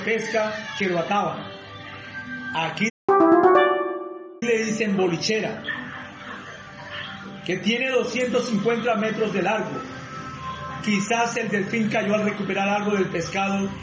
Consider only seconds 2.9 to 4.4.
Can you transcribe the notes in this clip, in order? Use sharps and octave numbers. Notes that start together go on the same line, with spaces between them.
G4
E4
F4
F#4
D5